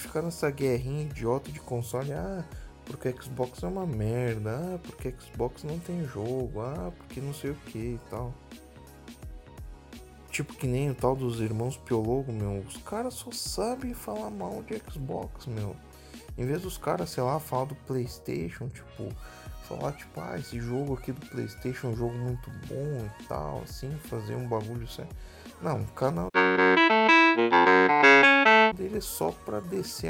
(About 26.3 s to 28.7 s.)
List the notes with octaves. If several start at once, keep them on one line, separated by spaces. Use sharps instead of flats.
F#2
F#2
E4
A3
E4
A#2
F2
F#2
D3
C#3
C#4
A3